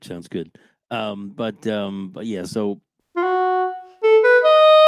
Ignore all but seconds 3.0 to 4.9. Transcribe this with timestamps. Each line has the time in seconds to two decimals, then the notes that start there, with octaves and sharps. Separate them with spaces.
3.16 F4
3.23 F#4
4.03 A4
4.24 B4
4.44 D#5